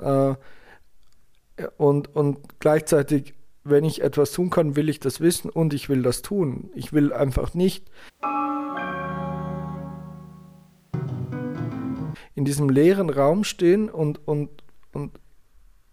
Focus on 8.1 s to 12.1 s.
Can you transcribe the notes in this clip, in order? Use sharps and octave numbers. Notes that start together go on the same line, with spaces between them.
C#4 D4 G#5 C#6 D6 E6
D#2 F#3 F5 G6 D7
C3 D#3 F#3
G2 B2
D3 B3
F#1 A#2 D3 E3
G1 C#2 A2 C4
C2 D#3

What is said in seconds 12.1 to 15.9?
in diesem leeren Raum stehen und, und, und